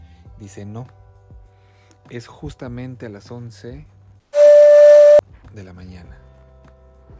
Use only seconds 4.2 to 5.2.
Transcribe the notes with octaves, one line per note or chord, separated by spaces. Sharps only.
D5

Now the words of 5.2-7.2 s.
de la mañana.